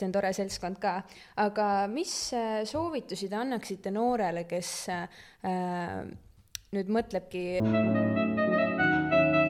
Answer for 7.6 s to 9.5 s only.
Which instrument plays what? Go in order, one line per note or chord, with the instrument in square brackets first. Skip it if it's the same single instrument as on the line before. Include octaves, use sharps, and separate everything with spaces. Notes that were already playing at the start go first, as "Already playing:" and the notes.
Already playing: [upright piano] A2
[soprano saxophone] E5
[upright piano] F#3 C#4
[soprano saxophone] D#5
[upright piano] A2 [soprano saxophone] E5
[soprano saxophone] D#5
[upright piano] F#3 C#4 [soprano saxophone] D#5
[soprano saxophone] E5
[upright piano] D#2 [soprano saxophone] F#5
[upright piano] D#3 F#3 C#4 E4 [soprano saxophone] E5
[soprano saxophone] E5